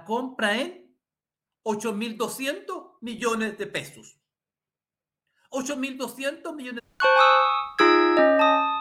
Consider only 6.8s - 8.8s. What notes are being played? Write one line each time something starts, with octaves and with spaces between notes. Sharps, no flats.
C5 A5 C#6 F#6
G#5 C#6 D#6 E6
D#4 F4 G#4 E6 G#6
C#4 D#5
A5 D#6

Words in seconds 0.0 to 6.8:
compra en 8.200 millones de pesos. 8.200 millones